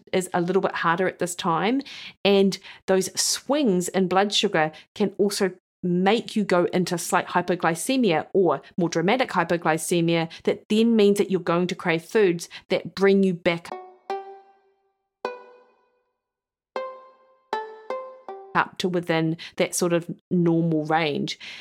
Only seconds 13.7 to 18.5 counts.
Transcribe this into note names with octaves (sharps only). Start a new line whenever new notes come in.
F#4
G4
B4
C5
A4
C5
G4